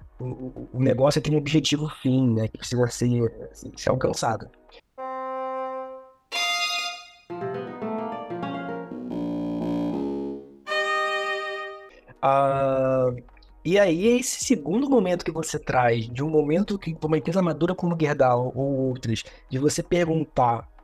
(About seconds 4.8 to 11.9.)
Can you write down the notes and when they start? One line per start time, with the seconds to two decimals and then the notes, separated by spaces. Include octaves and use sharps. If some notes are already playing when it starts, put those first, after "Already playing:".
4.98 C4
6.32 F5 D#6
7.30 F3
7.41 C3
7.54 B3
7.67 D#4
7.82 A3
7.98 A#3
8.12 D5
8.30 F3
8.43 C#4
8.54 F5
8.69 A#4
8.90 B1
9.10 A#1
9.60 A#1
9.92 C#2
10.68 G4 D#5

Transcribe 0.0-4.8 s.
o, o negócio tem um objetivo fim, né, que precisa ser, ser alcançado.